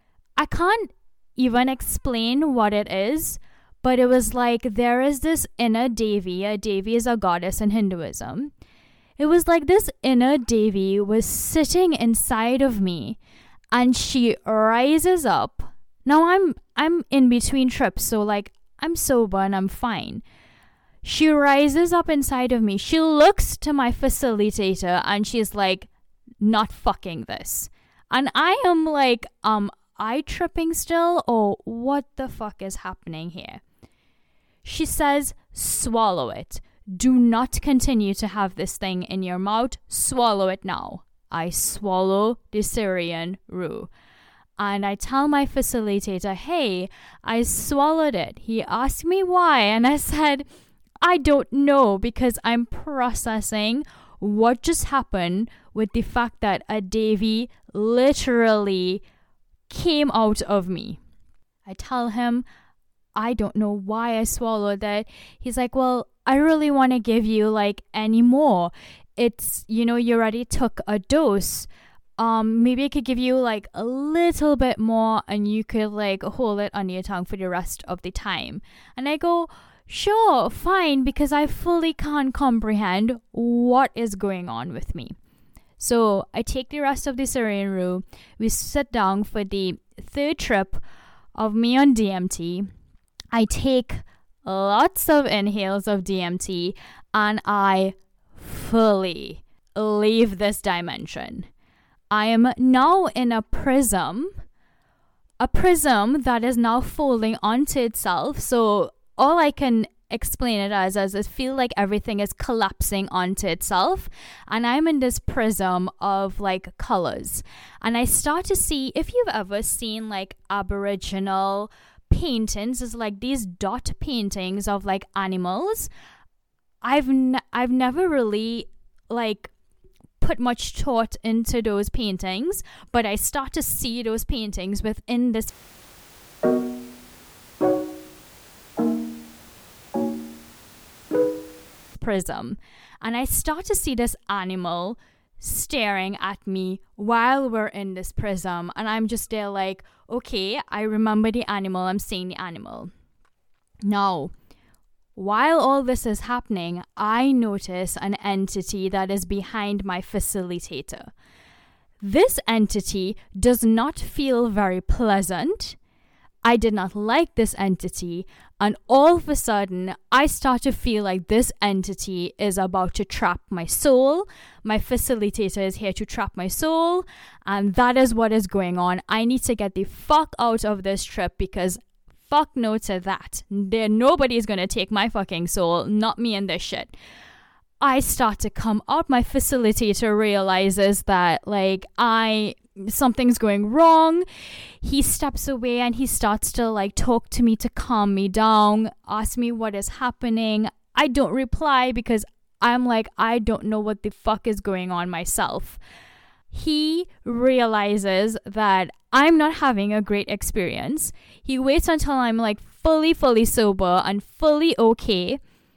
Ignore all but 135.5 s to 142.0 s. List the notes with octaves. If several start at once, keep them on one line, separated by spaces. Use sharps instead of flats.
B3 F#4 A#4 D#5
D#4 F#4 C#5 F#5
A#3 D#4 A#4 E5 G#5
A#3 D#4 F#4 C#5 G#5
D#4 G#4 B4